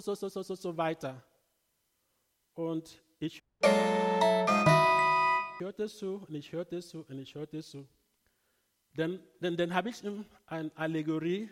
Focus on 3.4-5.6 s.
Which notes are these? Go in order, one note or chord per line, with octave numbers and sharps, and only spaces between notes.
F#3 G#3 A#3 F4 A4 C#5 D5
E4 A#5
G#2 F3 D#6
D#3 E4 F#4 B5
B6